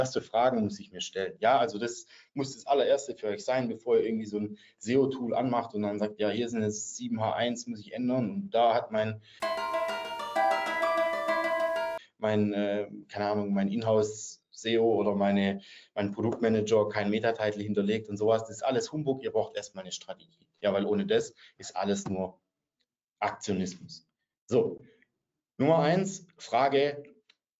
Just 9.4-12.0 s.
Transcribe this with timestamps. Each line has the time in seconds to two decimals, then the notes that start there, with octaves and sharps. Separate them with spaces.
9.42 E4 C6
9.57 A#4
9.74 E4
9.88 A#4 A#5
10.05 A#4
10.19 D5
10.36 E4 G5
10.51 A#4 E5
10.66 E4 E5
10.82 E4 D6
10.97 E4
11.13 D5
11.28 E4 C6
11.44 E4
11.60 E4
11.76 A#4